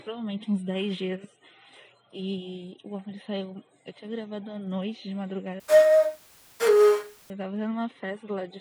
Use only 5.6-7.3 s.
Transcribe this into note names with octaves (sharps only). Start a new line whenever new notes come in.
D#5
A#4
G#4